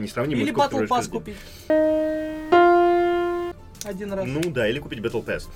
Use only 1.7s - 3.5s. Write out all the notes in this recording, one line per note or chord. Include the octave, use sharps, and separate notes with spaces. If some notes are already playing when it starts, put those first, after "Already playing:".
Already playing: D#4
F4